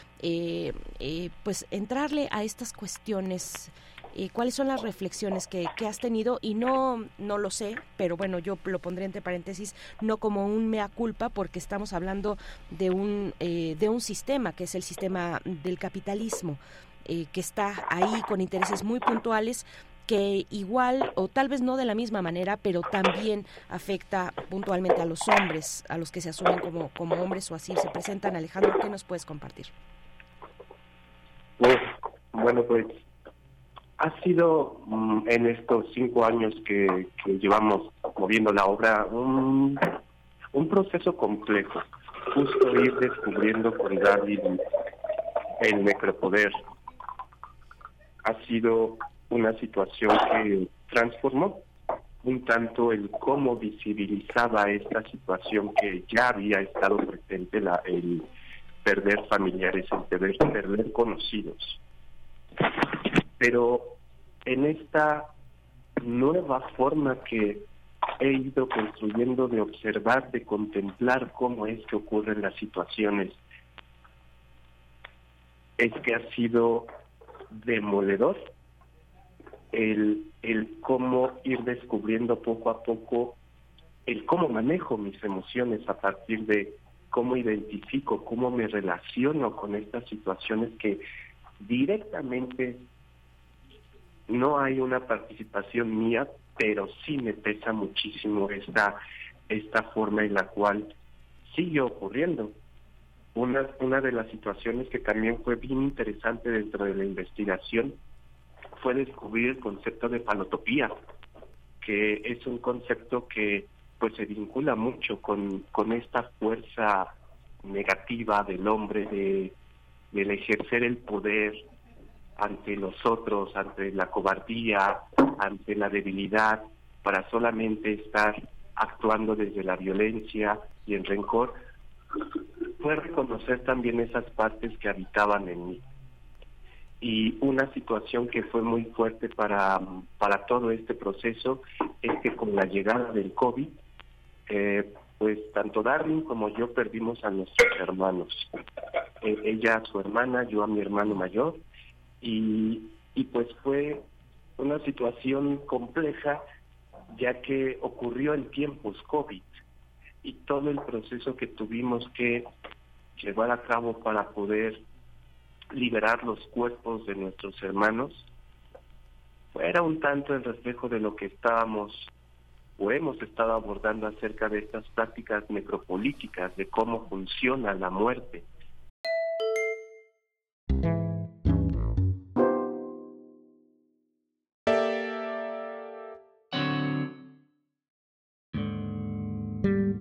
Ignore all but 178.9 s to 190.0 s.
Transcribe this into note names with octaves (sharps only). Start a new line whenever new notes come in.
E5
A4
C7
C2
G#2 E3
D2 G2 E3 C#4
A1
F#2
B3 D#4 F4 G4 C5
A#3 G4 A4 D5 E5
D3 F#3 C4 C#5 F#5
D#2 G#2 D3
G3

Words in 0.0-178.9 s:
eh, eh, pues, entrarle a estas cuestiones? Eh, ¿Cuáles son las reflexiones que, que has tenido? Y no, no lo sé, pero bueno, yo lo pondré entre paréntesis, no como un mea culpa, porque estamos hablando de un, eh, de un sistema, que es el sistema del capitalismo eh, que está ahí con intereses muy puntuales que igual o tal vez no de la misma manera, pero también afecta puntualmente a los hombres, a los que se asumen como, como hombres o así se presentan. Alejandro, ¿qué nos puedes compartir? Pues, bueno, pues ha sido mm, en estos cinco años que, llevamos moviendo la obra un, un proceso complejo. Justo ir descubriendo con David el necropoder ha sido una situación que transformó un tanto el cómo visibilizaba esta situación que ya había estado presente, la, el perder familiares, el perder, perder conocidos. Pero en esta nueva forma que he ido construyendo de observar, de contemplar cómo es que ocurren las situaciones, es que ha sido demoledor el, el cómo ir descubriendo poco a poco el cómo manejo mis emociones a partir de cómo identifico, cómo me relaciono con estas situaciones que directamente no hay una participación mía, pero sí me pesa muchísimo esta, esta forma en la cual sigue ocurriendo. Una, una de las situaciones que también fue bien interesante dentro de la investigación fue descubrir el concepto de palotopía, que es un concepto que pues se vincula mucho con, con esta fuerza negativa del hombre de del ejercer el poder ante los otros, ante la cobardía, ante la debilidad, para solamente estar actuando desde la violencia y el rencor, fue reconocer también esas partes que habitaban en mí. Y una situación que fue muy fuerte para, para todo este proceso es que con la llegada del COVID, eh, pues tanto Darwin como yo perdimos a nuestros hermanos. Eh, ella a su hermana, yo a mi hermano mayor, y, y pues fue una situación compleja ya que ocurrió en tiempos COVID y todo el proceso que tuvimos que llevar a cabo para poder liberar los cuerpos de nuestros hermanos era un tanto el reflejo de lo que estábamos o hemos estado abordando acerca de estas prácticas necropolíticas, de cómo funciona la muerte.